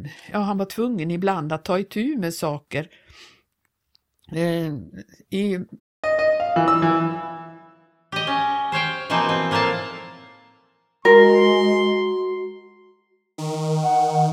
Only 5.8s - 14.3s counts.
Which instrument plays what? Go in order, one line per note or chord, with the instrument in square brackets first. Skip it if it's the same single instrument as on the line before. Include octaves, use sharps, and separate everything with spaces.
[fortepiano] D#5
D#5
F5
E3
E6
E3
[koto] G4 D#5
C#4
C5 C#5 F5 G5
B2 E3 F3 A#3 C4 D#4
C4
A2 A#3 A#4 E5 F5 A5
[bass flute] G#3 [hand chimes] F#4 [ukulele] A#4 [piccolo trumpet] C6
[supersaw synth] D#3
[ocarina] F#5